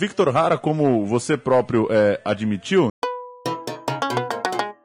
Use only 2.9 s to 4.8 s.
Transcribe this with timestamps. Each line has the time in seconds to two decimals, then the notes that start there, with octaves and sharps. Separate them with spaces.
3.03 B4
3.46 E3
3.67 D#3
3.88 C#3 D#4
4.02 C#4
4.10 B2
4.17 B3
4.30 G#2 A#3
4.45 F#3
4.52 A#2
4.59 G#3